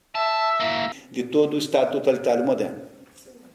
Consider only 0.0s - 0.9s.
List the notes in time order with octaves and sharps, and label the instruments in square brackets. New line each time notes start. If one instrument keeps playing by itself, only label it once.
[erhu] E5 [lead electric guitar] A5
[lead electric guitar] A#3 E4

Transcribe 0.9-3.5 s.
de todo o Estado totalitário moderno.